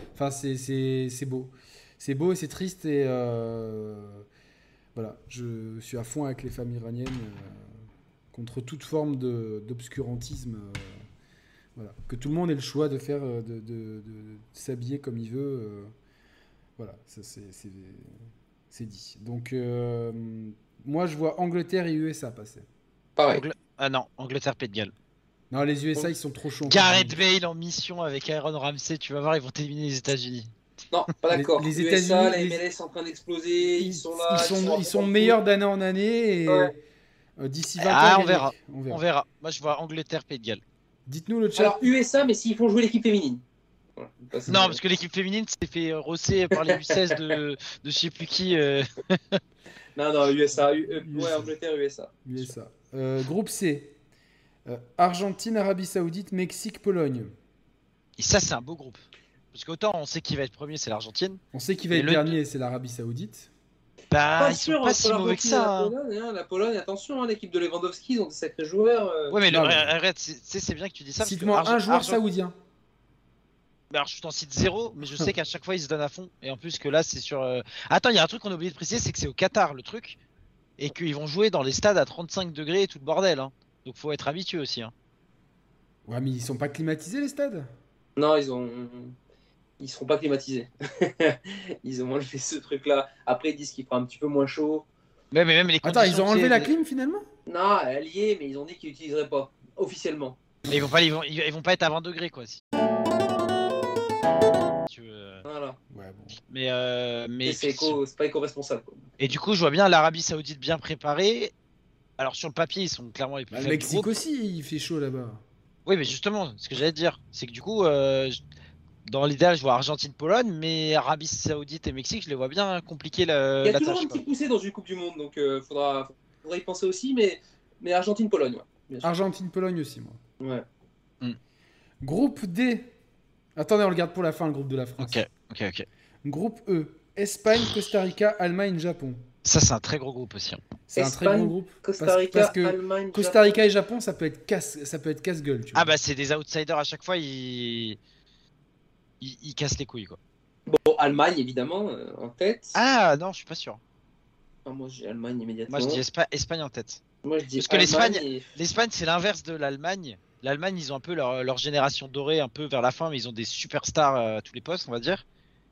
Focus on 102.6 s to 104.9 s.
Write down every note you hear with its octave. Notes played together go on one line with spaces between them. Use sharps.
A#2 F#3 A3 D4
E4
F4
G4
F#4
F4
F#4
C5
B4
A#4
A4
E2 C#3 E3 G3 G#4
A4
F#4
F4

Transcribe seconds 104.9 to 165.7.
tu veux. Voilà. Ouais, bon. Mais, euh, mais Et c'est éco- pas éco-responsable. quoi. Et du coup, je vois bien l'Arabie Saoudite bien préparée. Alors, sur le papier, ils sont clairement les plus Bah, le Mexique aussi, il fait chaud là-bas. Oui, mais justement, ce que j'allais dire, c'est que du coup, euh, dans l'idéal, je vois Argentine-Pologne, mais Arabie Saoudite et Mexique, je les vois bien compliquer le, Il y a la toujours tâche. un quoi. petit poussé dans une Coupe du Monde, donc euh, faudra, faudra y penser aussi, mais, mais Argentine-Pologne, ouais. Argentine-Pologne aussi, moi. Ouais. Groupe D. Attendez, on le garde pour la fin, le groupe de la France. Ok, ok, ok. Groupe E. Espagne, Costa Rica, Allemagne, Japon. Ça, c'est un très gros groupe aussi. hein. C'est un très Espagne, gros groupe. Costa Rica, parce que Allemagne, Costa Rica et Japon, ça peut être casse, ça peut être casse-gueule. tu vois. Ah bah, c'est des outsiders à chaque fois, ils... Ils, ils cassent les couilles, quoi. Bon, Allemagne, évidemment, euh, en tête. Ah non, je suis pas sûr. Ah, moi, j'ai Allemagne immédiatement. Moi, je dis Espa- Espagne en tête. Moi, je dis Parce que Allemagne l'Espagne- et- L'Espagne, c'est l'inverse de l'Allemagne. L'Allemagne, ils ont un peu leur, leur génération dorée, un peu vers la fin, mais ils ont des superstars euh, à tous les postes, on va dire.